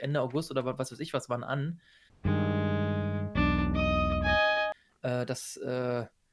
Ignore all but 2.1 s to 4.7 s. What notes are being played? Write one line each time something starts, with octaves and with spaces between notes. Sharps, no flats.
G2 D#3 G#3
E1 B1 D4
D#5 D#6
D#5 G#5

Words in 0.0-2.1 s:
Ende August oder was weiß ich was wann an,